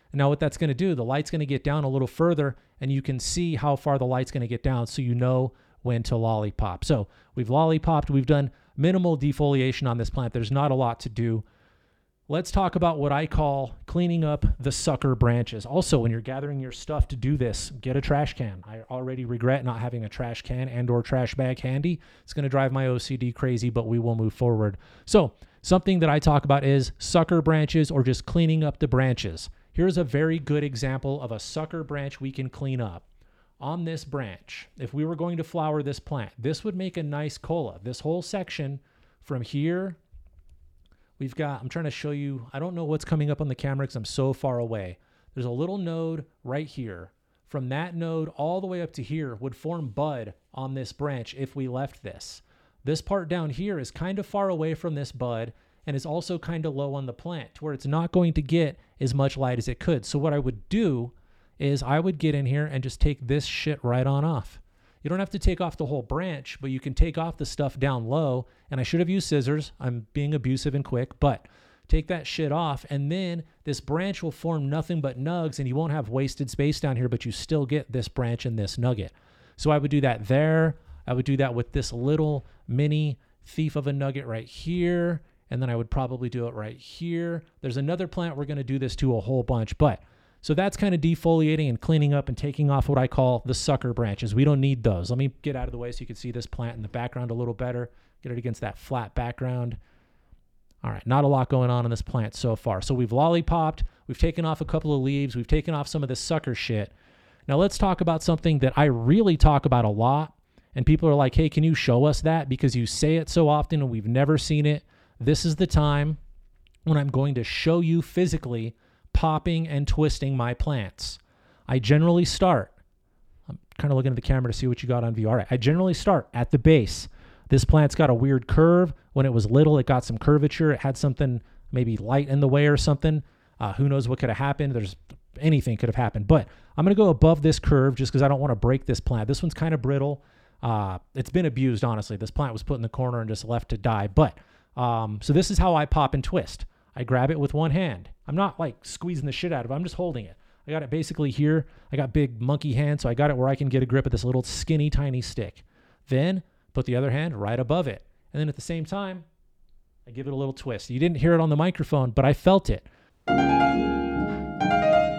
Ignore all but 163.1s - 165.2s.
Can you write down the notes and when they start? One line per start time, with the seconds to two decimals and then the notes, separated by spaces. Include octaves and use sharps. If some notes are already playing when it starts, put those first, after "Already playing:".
163.27 C#2 C#3 G3 A#3 F4 F5
163.38 G5
163.49 G#5
163.60 F5
163.71 C#2 C#3 G3 A#3 F4
164.15 C2 C3 D#3 G#3
164.59 C2 C3 D#3 G#3 G5
164.71 F5
164.82 D#5
164.93 F5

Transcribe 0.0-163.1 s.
And now what that's going to do, the light's going to get down a little further and you can see how far the light's going to get down so you know when to lollipop. So we've lollipopped, we've done minimal defoliation on this plant. There's not a lot to do. Let's talk about what I call cleaning up the sucker branches. Also, when you're gathering your stuff to do this, get a trash can. I already regret not having a trash can and or trash bag handy. It's going to drive my OCD crazy, but we will move forward. So, something that I talk about is sucker branches or just cleaning up the branches. Here's a very good example of a sucker branch we can clean up. On this branch, if we were going to flower this plant, this would make a nice cola. This whole section from here we've got, I'm trying to show you, I don't know what's coming up on the camera because I'm so far away. There's a little node right here. From that node all the way up to here would form bud on this branch if we left this. This part down here is kind of far away from this bud and is also kind of low on the plant to where it's not going to get as much light as it could. So what I would do is I would get in here and just take this shit right on off. You don't have to take off the whole branch, but you can take off the stuff down low. And I should have used scissors. I'm being abusive and quick, but take that shit off. And then this branch will form nothing but nugs and you won't have wasted space down here, but you still get this branch and this nugget. So I would do that there. I would do that with this little mini thief of a nugget right here. And then I would probably do it right here. There's another plant we're going to do this to a whole bunch, but so that's kind of defoliating and cleaning up and taking off what I call the sucker branches. We don't need those. Let me get out of the way so you can see this plant in the background a little better. Get it against that flat background. All right, not a lot going on in this plant so far. So we've lollipopped, we've taken off a couple of leaves, we've taken off some of this sucker shit. Now let's talk about something that I really talk about a lot. And people are like, hey, can you show us that? Because you say it so often and we've never seen it. This is the time when I'm going to show you physically popping and twisting my plants. I generally start, I'm kind of looking at the camera to see what you got on view. All right, I generally start at the base. This plant's got a weird curve. When it was little, it got some curvature. It had something, maybe light in the way or something. Uh, who knows what could have happened? There's anything could have happened. But I'm going to go above this curve just because I don't want to break this plant. This one's kind of brittle. Uh, it's been abused, honestly. This plant was put in the corner and just left to die. But um, so this is how I pop and twist. I grab it with one hand. I'm not like squeezing the shit out of it. I'm just holding it. I got it basically here. I got big monkey hands, so I got it where I can get a grip of this little skinny tiny stick. Then put the other hand right above it. And then at the same time, I give it a little twist. You didn't hear it on the microphone, but I felt it.